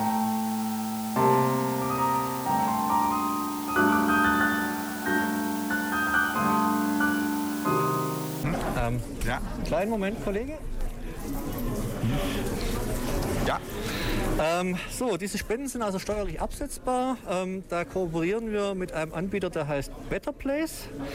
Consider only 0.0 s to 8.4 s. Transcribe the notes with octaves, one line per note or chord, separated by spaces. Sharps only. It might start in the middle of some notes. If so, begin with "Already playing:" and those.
Already playing: A2 A3 G5 A#5
C3 G3 A#3 A5 C6
D6
D#6
A#5 D6
G2 D3 A3 G5 A#5
A5 C6
A#5 D6
D6
C6 D#6
D#6
G2 F#3 A3 D6 F#6
D6 F#6
D#6 G6
F#6 A6
F#6 A6
G2 F#3 A3 G6 A#6
F#6 A6
D#6 G6
G6
D6 F#6
G2 D3 A3 C6 D#6
D6 F#6
C3 D#3 F#3 C6 D#6